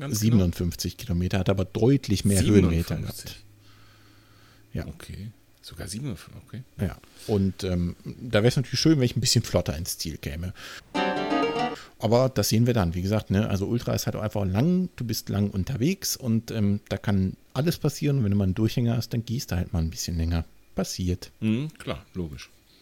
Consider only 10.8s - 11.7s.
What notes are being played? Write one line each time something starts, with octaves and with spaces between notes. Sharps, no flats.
F#3 G3 C4 D4
G3 A3
G#3 A#3 C#4 D#4
A#4
A#3 B3